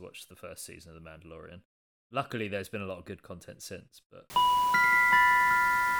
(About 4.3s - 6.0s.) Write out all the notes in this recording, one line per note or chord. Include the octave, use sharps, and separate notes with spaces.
B5
F6 B6
C7
B6
B5 A6
F6